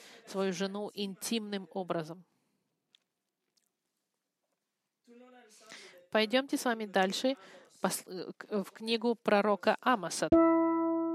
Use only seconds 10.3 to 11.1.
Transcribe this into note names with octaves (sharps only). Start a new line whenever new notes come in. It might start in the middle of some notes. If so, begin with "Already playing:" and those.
E4 E5